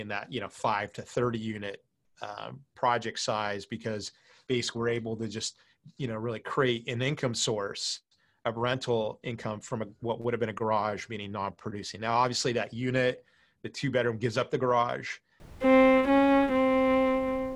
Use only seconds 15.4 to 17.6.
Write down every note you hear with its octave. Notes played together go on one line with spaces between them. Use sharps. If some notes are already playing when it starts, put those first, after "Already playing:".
C4
C#4
C4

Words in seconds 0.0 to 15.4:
in that you know five to 30 unit uh, project size because basically we're able to just you know really create an income source of rental income from a, what would have been a garage, meaning non-producing. Now, obviously, that unit, the two bedroom, gives up the garage,